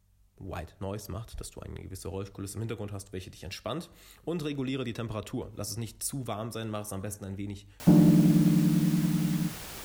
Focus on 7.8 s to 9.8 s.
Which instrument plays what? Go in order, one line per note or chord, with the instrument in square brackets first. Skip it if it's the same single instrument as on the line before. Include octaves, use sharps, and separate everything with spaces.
[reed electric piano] D#3 F3 F#3 A3 D4 D#4